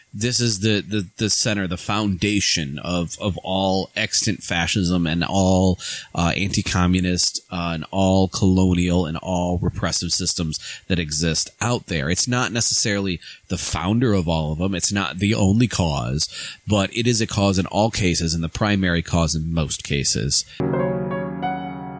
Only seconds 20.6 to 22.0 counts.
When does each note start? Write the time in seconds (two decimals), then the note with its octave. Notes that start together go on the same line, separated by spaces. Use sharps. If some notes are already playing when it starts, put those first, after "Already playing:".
Already playing: D#2 C#3 F#3
20.73 C5
20.79 C#5
21.11 C#5
21.43 F#5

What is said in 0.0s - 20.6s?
this is the, the, the center, the foundation of, of all extant fascism and all uh, anti-communist uh, and all colonial and all repressive systems that exist out there. It's not necessarily the founder of all of them. It's not the only cause, but it is a cause in all cases and the primary cause in most cases,